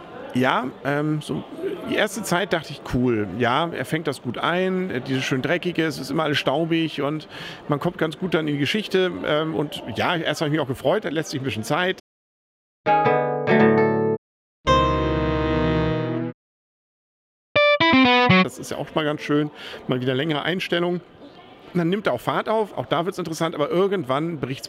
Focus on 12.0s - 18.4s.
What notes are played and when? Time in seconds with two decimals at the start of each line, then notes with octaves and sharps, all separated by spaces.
12.86 D#3 C#4 G#4
13.05 D3 B3
13.47 D3 F#3 A3
13.59 A2 F#3
13.77 A4
14.67 C#2 B2 D#3 E3 C5
17.56 D5
17.81 E4
17.93 C4
18.05 B3
18.30 F#3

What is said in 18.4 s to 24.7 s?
das ist ja auch mal ganz schön, mal wieder längere Einstellung. Dann nimmt er auch Fahrt auf, auch da wird es interessant, aber irgendwann bricht es